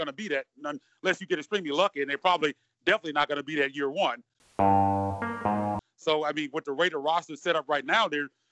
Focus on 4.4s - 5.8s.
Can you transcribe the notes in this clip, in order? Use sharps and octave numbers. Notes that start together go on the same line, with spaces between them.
G2
A#3
G#2